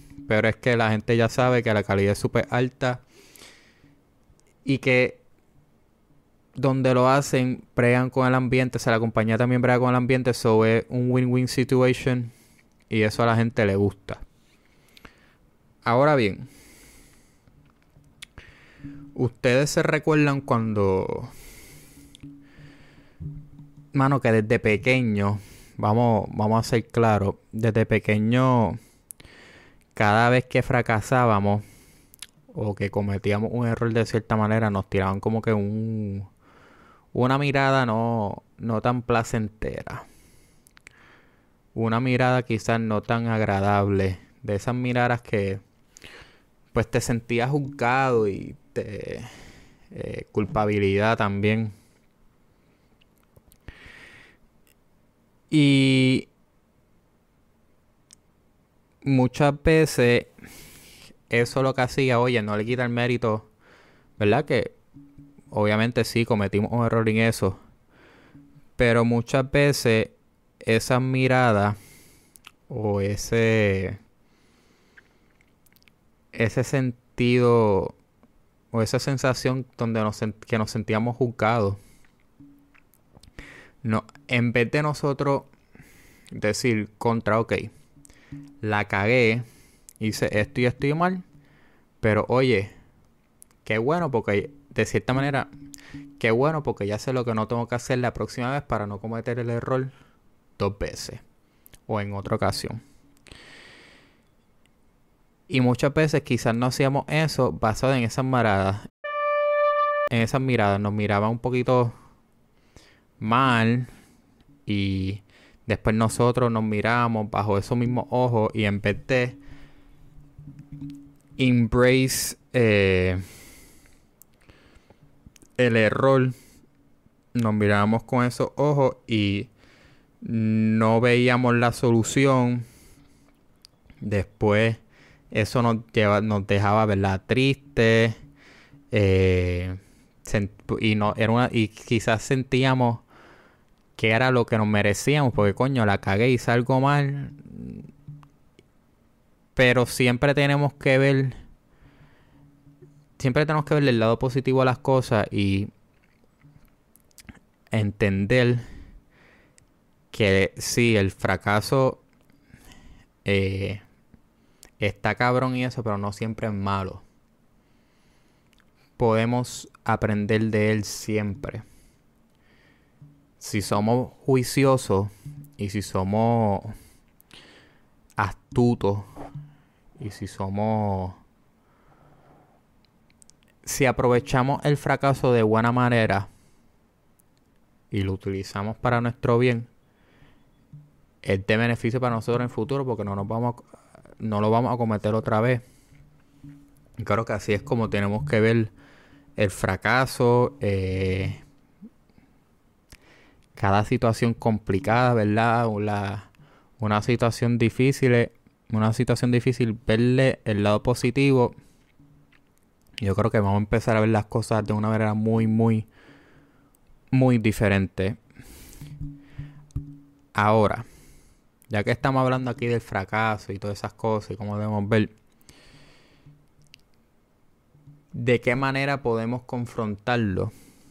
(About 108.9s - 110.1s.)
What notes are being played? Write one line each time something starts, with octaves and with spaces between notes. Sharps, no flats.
D5
D5